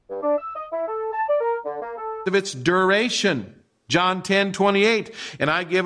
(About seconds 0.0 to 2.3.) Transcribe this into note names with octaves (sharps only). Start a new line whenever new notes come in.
G2
D4
E6
D#5
E4
A4
A5
D5
A#4
D3
A#3
A4